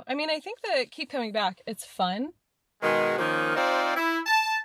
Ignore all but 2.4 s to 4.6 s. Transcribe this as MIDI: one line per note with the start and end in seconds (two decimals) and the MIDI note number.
2.82 3.18 47
2.82 3.18 51
2.82 3.18 56
3.19 3.55 51
3.19 3.55 53
3.19 3.55 58
3.19 3.55 61
3.19 3.55 63
3.56 3.96 60
3.56 3.96 63
3.56 3.96 65
3.56 3.96 72
3.56 3.96 74
3.97 4.20 64
4.27 4.59 81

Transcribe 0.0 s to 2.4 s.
I mean, I think that keep coming back. It's fun.